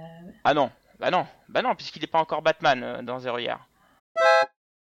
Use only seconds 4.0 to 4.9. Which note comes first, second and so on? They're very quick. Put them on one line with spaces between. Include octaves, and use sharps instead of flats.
E5 C5 G#5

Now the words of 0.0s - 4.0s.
Ah non, bah non, bah non, puisqu'il est pas encore Batman euh, dans Zero Year.